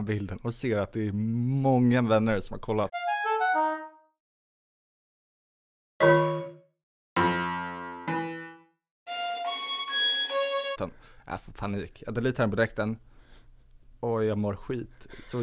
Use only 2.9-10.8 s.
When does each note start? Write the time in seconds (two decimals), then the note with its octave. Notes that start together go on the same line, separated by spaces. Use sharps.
2.93 F5
3.08 G#5
3.25 A4
3.40 F#5
3.55 D#4
6.00 D#3 F4 C#5 D#5
7.16 F2
8.08 E3
9.08 F5
9.47 C#6
9.90 G#6
10.32 C#5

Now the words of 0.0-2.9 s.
bilden och ser att det är många vänner som har kollat